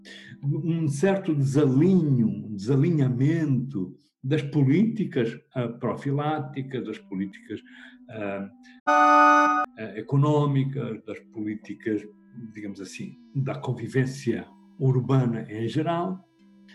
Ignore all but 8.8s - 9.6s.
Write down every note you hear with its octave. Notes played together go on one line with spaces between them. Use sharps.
D4 F#5 D#6